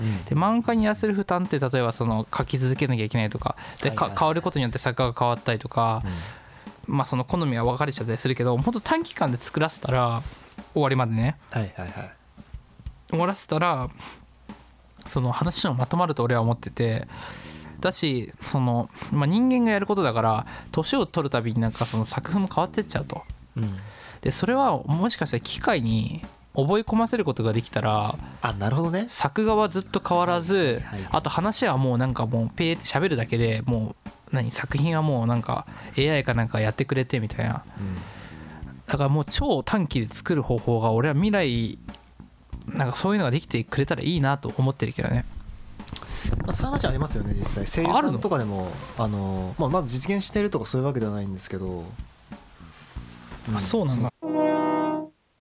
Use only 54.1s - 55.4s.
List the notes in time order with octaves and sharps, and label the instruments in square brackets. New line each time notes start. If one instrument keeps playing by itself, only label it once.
[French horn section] G2 B2 E3 D#4